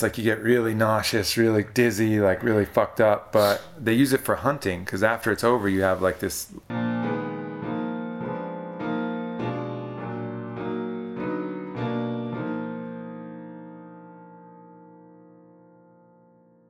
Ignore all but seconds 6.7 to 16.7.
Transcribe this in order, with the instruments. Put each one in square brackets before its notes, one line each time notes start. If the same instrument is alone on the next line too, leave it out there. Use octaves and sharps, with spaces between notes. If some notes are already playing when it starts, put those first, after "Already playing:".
Already playing: [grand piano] A#2 F3 A#3 D4
D#3 G#3 B3
F3 A#3 D#4
F3 G#3 B3 D4
F3 A#3 D#4
B2 G#3 D4 F4
A#2 F#3 D4
F#3 A#3 D#4
D3 F#3 B3 D#4
B2 A#3 D4
F3 A#3 D#4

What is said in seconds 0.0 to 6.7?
Like you get really nauseous, really dizzy, like really fucked up. But they use it for hunting because after it's over, you have like this